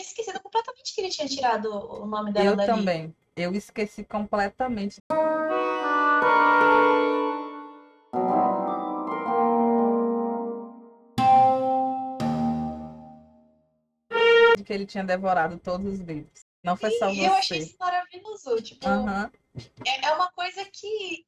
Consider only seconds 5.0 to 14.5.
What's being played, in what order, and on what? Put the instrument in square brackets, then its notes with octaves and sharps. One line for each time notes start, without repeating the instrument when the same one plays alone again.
[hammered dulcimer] D#4
[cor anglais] F#4 [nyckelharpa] B4
[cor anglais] D4
[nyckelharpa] D4 C#6 [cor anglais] A#4 [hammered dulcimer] B4
[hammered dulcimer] A4
B2 F#3
G3 C4 D#4 E4
D6
A#4 C6
A#3 G5
G#3
[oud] C4
D#2
[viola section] A#4